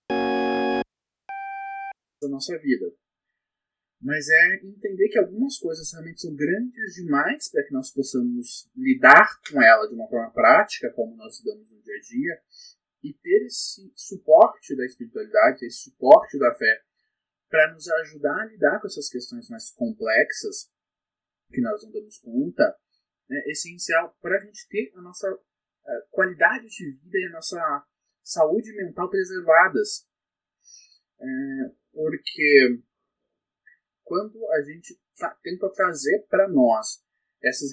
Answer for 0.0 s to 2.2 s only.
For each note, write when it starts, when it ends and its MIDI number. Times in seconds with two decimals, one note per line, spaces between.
0.10 0.82 58
0.10 0.82 61
0.10 0.82 66
0.10 0.82 80
0.10 0.82 92
1.29 1.91 79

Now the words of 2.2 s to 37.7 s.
da nossa vida. Mas é entender que algumas coisas realmente são grandes demais para que nós possamos lidar com ela de uma forma prática, como nós lidamos no dia a dia, e ter esse suporte da espiritualidade, esse suporte da fé, para nos ajudar a lidar com essas questões mais complexas que nós não damos conta, é essencial para a gente ter a nossa qualidade de vida e a nossa saúde mental preservadas. É, porque quando a gente tenta trazer para nós essas